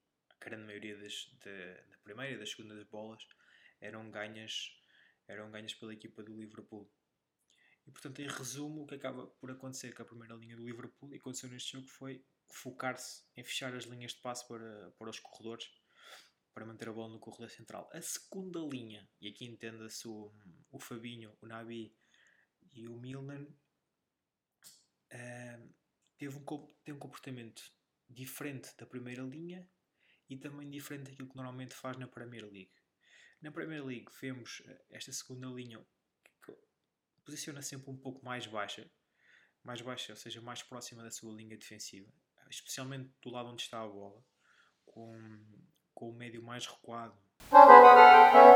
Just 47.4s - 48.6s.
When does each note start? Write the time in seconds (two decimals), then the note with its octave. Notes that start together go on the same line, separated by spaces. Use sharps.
47.54 C#4 D4 C5
47.68 B3 G#4 B4 C5
47.83 F#5 B5 D#6
47.96 A4 F#5 F6
48.13 G5
48.34 B3 C#4 E5